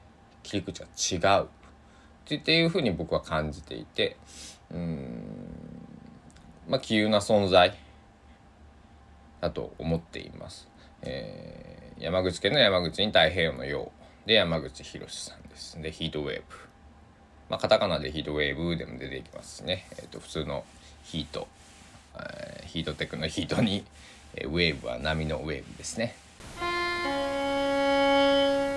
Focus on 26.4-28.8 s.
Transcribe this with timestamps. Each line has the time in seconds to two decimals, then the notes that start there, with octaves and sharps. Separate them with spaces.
26.58 F4
27.05 C#4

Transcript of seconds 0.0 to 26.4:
切り口が違うっていうふうに僕は感じていてうんまあ杞憂な存在だと思っています。えー、山口県の山口に太平洋の洋で山口博さんです。でヒートウェーブ。まあ、カタカナでヒートウェーブでも出てきますね。えー、と普通のヒート、えー、ヒートテックのヒートに、えー、ウェーブは波のウェーブですね。